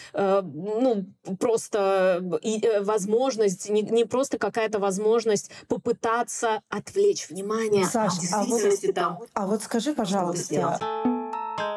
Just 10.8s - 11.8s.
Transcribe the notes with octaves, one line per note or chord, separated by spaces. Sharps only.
A3 A4 G#5 A5
B3
A5 A#5 E6
G#3 C6 G6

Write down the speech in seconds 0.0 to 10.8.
э, ну, просто э, возможность, не, не просто какая-то возможность попытаться отвлечь внимание. Саш, а, вот, там, а вот скажи, пожалуйста,